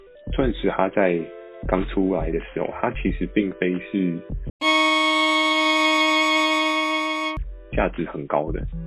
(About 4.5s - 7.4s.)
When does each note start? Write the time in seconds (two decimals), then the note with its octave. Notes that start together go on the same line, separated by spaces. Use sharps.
4.62 D#4 C#6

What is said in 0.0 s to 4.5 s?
钻石它在刚出来的时候，它其实并非是